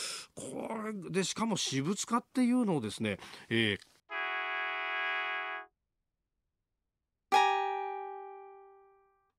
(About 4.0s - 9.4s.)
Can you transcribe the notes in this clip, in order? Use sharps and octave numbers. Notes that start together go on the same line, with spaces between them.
E4 F#4 G#4
G4 G#5 A#5